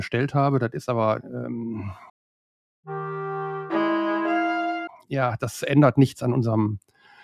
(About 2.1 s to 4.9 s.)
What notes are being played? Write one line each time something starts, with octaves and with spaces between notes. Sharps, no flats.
D#3 G4
G#3 E4
F5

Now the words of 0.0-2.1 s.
bestellt habe. Das ist aber, ähm,